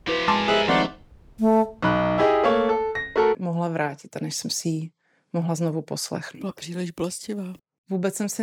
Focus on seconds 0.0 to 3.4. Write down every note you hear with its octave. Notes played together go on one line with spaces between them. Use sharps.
F3 E4 F#4 G4 B4
G#3 A#4 G#5 A5 C6 D6
E4 G4 G#4 C5 D#5 E5 F#6
D#3 F3 A3 C4 D5 F#5 C6
A3
B1 D#4 B5 F#6
E4 G4 G#4 D#5
A3 A#3 C#5
A4
A#6
A3 F#4 A4 A#4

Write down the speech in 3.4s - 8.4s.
mohla vrátit a než jsem si ji mohla znovu poslechnout. Byla příliš bolestivá. Vůbec jsem si